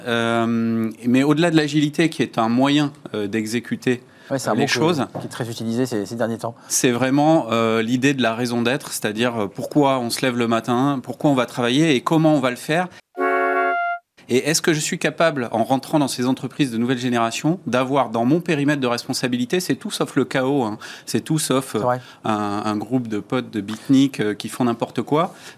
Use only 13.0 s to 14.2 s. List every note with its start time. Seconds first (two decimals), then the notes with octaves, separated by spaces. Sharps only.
13.17 C#4 F#4 A4 C#5 F5
13.54 F5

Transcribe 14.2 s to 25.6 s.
Et est-ce que je suis capable, en rentrant dans ces entreprises de nouvelle génération, d'avoir dans mon périmètre de responsabilité, c'est tout sauf le chaos, hein. c'est tout sauf euh, un, groupe de potes de beatnik qui font n'importe quoi,